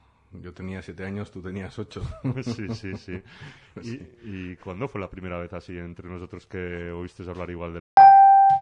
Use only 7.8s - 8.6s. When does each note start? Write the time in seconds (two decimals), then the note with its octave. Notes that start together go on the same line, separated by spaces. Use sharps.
7.97 G5